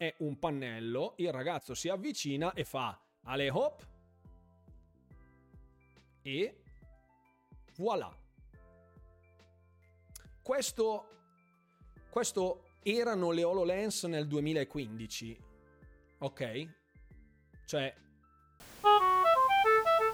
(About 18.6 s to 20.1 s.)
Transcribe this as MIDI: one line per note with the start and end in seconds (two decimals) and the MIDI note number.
18.85 18.99 68
19.00 19.22 66
19.24 19.32 76
19.36 19.44 72
19.49 19.62 79
19.65 19.78 69
19.86 19.96 76
19.99 20.07 69